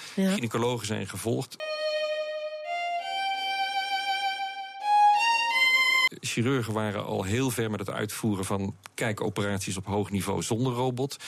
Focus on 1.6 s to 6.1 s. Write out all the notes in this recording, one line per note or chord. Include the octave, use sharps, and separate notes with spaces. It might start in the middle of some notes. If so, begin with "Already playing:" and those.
Already playing: D#5
F5
G5
G5
G#5
A#5
C6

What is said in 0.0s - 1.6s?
Ja. Gynaecologen zijn gevolgd.